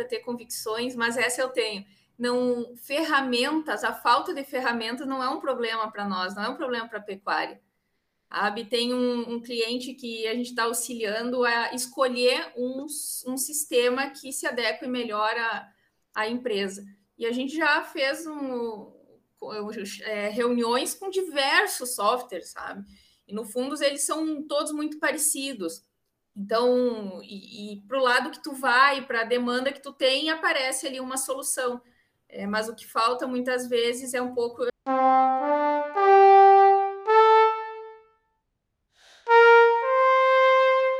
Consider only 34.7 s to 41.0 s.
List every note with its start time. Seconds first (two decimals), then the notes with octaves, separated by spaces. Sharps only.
34.87 C4
35.41 D4
35.97 G4
37.08 A4
39.29 A#4
39.84 C5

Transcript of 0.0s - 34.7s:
ter convicções, mas essa eu tenho. Não, ferramentas, a falta de ferramentas não é um problema para nós, não é um problema para a pecuária. A AB tem um, um, cliente que a gente está auxiliando a escolher um, um sistema que se adeque melhor à empresa. E a gente já fez um, é, reuniões com diversos softwares, sabe? E no fundo eles são todos muito parecidos. Então, e, e para o lado que tu vai, para a demanda que tu tem, aparece ali uma solução. É, mas o que falta muitas vezes é um pouco